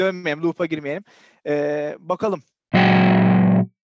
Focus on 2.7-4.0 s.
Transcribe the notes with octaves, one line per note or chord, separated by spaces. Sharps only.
A#2 F#3 G#3 F#4 G5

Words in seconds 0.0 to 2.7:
Dönmeyelim, loop'a girmeyelim. E, bakalım.